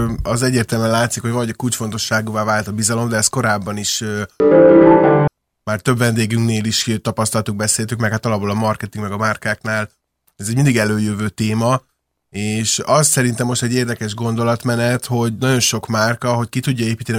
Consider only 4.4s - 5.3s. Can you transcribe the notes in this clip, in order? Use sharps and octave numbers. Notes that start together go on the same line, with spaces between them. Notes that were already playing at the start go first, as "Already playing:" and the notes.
Already playing: G3 D4 A4
E3 C5
G3 E4
E3
A5
E3
D3 G5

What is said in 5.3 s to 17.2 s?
már több vendégünknél is tapasztaltuk, beszéltük, meg hát alapból a marketing, meg a márkáknál. Ez egy mindig előjövő téma, és az szerintem most egy érdekes gondolatmenet, hogy nagyon sok márka, hogy ki tudja építeni,